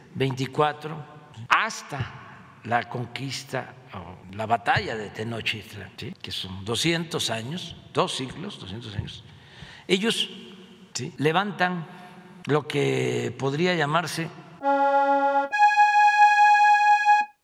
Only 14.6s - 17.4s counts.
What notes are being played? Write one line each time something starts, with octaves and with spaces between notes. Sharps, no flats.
C#4
G#5